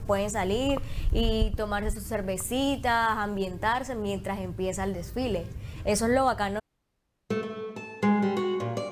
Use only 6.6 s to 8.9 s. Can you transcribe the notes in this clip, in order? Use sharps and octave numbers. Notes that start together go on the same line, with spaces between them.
A3
A3
A5
G#3
G3
F#4
A#2
D5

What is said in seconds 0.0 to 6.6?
pueden salir y tomarse sus cervecitas, ambientarse mientras empieza el desfile. Eso es lo bacano